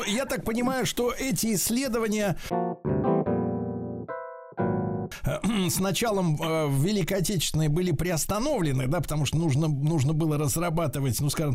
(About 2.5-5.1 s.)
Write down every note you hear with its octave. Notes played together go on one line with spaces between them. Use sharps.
F3 A#3 F#4 A5
D2 G2 C3
E3 G3 A3 B3 C4 G4
F2 A#2 G3 B3
B4 C5 E5
G#1 A#2 F#3 B4 F5 G5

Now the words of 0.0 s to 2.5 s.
я так понимаю, что эти исследования